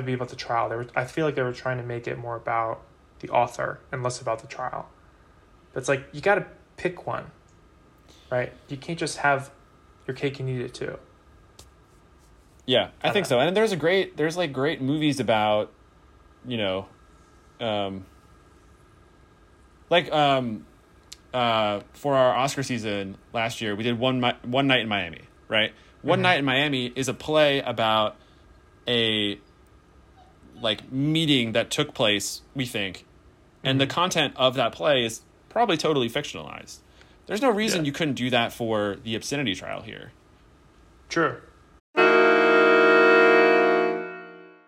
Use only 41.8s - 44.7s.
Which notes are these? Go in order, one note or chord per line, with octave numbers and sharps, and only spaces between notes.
F3 A#3 D#4 E4 F#4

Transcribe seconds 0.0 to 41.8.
it be about the trial. They were I feel like they were trying to make it more about the author and less about the trial. But it's like you got to pick one, right? You can't just have your cake and eat it too. Yeah, I I think don't so. And there's a great there's like great movies about, you know, um like um uh for our Oscar season last year, we did one Mi- one night in Miami, right? One Mhm. night in Miami is a play about a like meeting that took place, we think. And the Mhm. content of that play is probably totally fictionalized. There's no reason Yeah. you couldn't do that for the obscenity trial here. True.